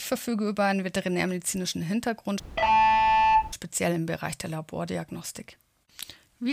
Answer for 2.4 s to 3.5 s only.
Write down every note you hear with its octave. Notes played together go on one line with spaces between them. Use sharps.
E5 A5